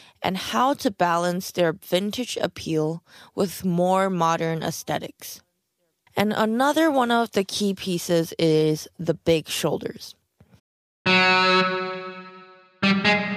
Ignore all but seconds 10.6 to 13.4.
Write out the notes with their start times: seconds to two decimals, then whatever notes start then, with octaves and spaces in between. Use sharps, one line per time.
11.07 F#3
12.83 G3
13.05 G#3